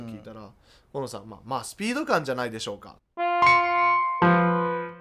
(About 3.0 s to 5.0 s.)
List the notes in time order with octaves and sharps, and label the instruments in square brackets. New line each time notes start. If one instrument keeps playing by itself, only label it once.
[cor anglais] F4
[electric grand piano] C6 C#7
[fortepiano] F3 [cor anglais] B4